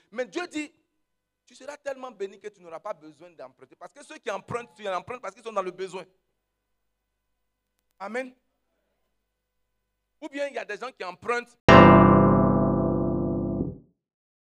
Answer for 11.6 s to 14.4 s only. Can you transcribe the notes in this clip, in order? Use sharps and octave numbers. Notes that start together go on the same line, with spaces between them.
G1 C3 E3 C5 D5 A#5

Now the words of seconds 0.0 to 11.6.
Mais Dieu dit, tu seras tellement béni que tu n'auras pas besoin d'emprunter. Parce que ceux qui empruntent, tu empruntent parce qu'ils sont dans le besoin. Amen. Ou bien il y a des gens qui empruntent